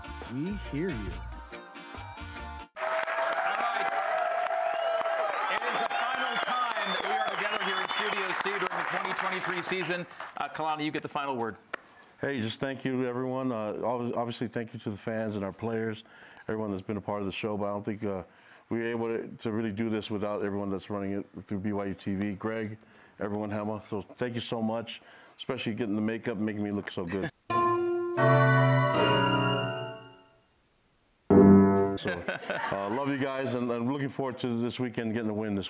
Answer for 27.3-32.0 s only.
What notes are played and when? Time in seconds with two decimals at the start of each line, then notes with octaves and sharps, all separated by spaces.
27.50 F4
28.17 C3 A3 F#4 D5 B5
28.94 B1 C#3 G3 C#4 D#4 F6
31.30 G2